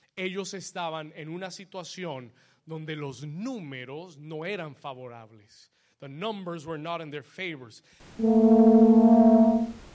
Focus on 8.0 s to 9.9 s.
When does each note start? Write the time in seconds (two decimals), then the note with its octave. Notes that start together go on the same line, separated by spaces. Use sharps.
8.21 A3 A#3